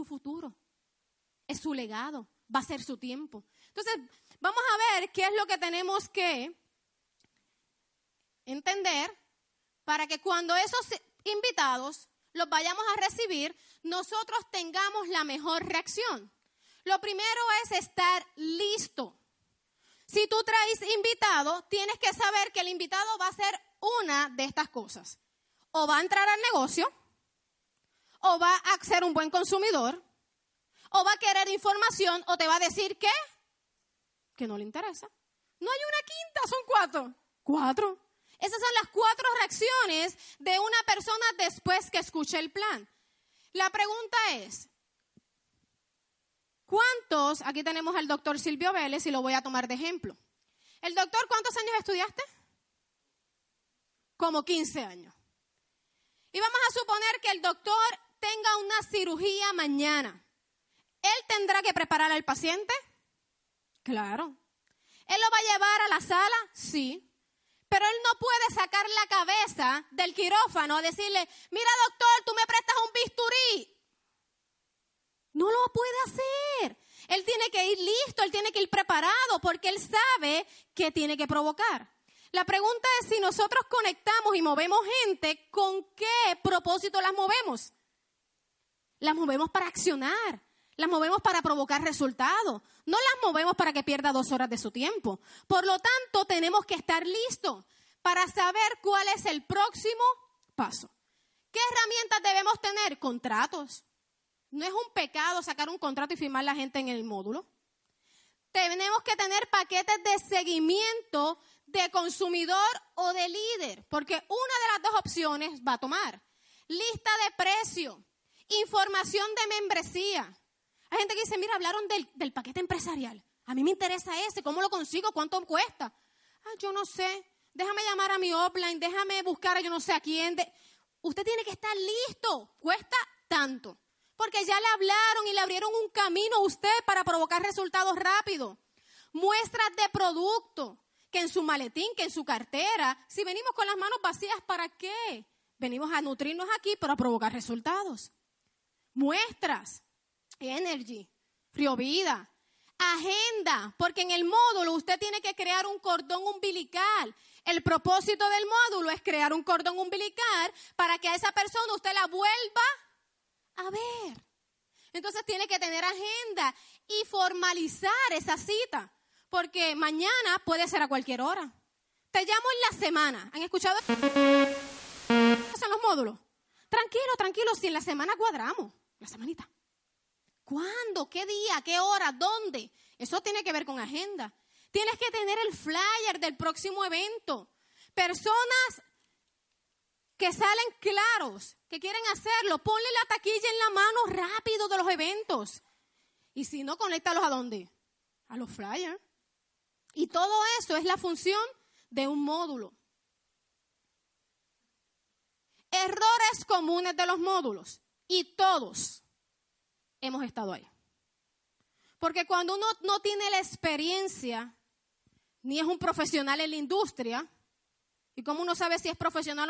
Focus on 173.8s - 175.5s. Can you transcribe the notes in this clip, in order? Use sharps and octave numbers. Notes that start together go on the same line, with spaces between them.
A#3
C#4
C#4
A#3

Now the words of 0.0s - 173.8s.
futuro, es su legado, va a ser su tiempo. Entonces, vamos a ver qué es lo que tenemos que entender para que cuando esos invitados los vayamos a recibir, nosotros tengamos la mejor reacción. Lo primero es estar listo. Si tú traes invitado, tienes que saber que el invitado va a hacer una de estas cosas. O va a entrar al negocio, o va a ser un buen consumidor, o va a querer información, o te va a decir que que no le interesa. No hay una quinta, son cuatro. Cuatro. Esas son las cuatro reacciones de una persona después que escuche el plan. La pregunta es, ¿cuántos, aquí tenemos al doctor Silvio Vélez y lo voy a tomar de ejemplo. El doctor, ¿cuántos años estudiaste? Como 15 años. Y vamos a suponer que el doctor tenga una cirugía mañana. ¿Él tendrá que preparar al paciente? Claro. ¿Él lo va a llevar a la sala? Sí. Pero él no puede sacar la cabeza del quirófano a decirle, mira doctor, tú me prestas un bisturí. No lo puede hacer. Él tiene que ir listo, él tiene que ir preparado porque él sabe que tiene que provocar. La pregunta es si nosotros conectamos y movemos gente, ¿con qué propósito las movemos? Las movemos para accionar. Las movemos para provocar resultados. No las movemos para que pierda dos horas de su tiempo. Por lo tanto, tenemos que estar listos para saber cuál es el próximo paso. ¿Qué herramientas debemos tener? Contratos. No es un pecado sacar un contrato y firmar la gente en el módulo. Tenemos que tener paquetes de seguimiento de consumidor o de líder, porque una de las dos opciones va a tomar. Lista de precio, información de membresía, hay gente que dice, mira, hablaron del, paquete empresarial. A mí me interesa ese, ¿cómo lo consigo? ¿Cuánto cuesta? Ah, yo no sé. Déjame llamar a mi offline, déjame buscar a yo no sé a quién. Usted tiene que estar listo. Cuesta tanto. Porque ya le hablaron y le abrieron un camino a usted para provocar resultados rápidos. muestras de producto, que en su maletín, que en su cartera. Si venimos con las manos vacías, ¿para qué? Venimos a nutrirnos aquí para provocar resultados. Muestras, energy, Río Vida, agenda, porque en el módulo usted tiene que crear un cordón umbilical. El propósito del módulo es crear un cordón umbilical para que a esa persona usted la vuelva a ver. Entonces tiene que tener agenda y formalizar esa cita, porque mañana puede ser a cualquier hora. Te llamo en la semana. ¿Han escuchado